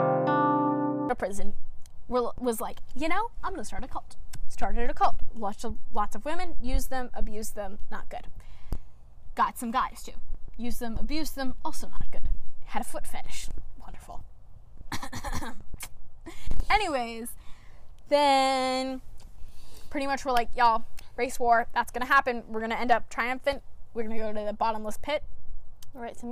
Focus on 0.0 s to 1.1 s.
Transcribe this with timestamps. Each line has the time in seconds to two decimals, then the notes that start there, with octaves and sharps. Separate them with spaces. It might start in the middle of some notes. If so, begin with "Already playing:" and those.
Already playing: C3 D#3 G3 F4
0.27 D4